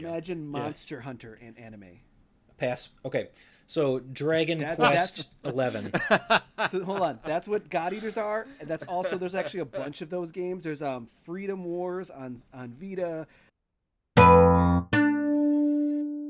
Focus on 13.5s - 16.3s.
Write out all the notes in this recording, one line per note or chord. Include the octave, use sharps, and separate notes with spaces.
F2 B4
D4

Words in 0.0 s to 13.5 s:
Imagine Monster Hunter and anime. Pass. Okay. So Dragon That- Quest Eleven. so hold on. That's what God Eaters are. And that's also there's actually a bunch of those games. There's um Freedom Wars on on Vita.